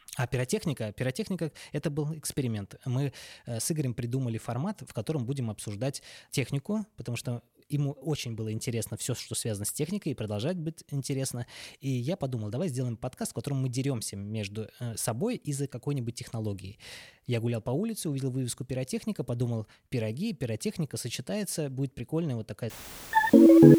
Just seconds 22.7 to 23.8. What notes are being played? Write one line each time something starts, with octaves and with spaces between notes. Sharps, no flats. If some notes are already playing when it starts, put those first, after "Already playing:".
A5
A#3 C#4 E4
C#5
D3 B3 G#4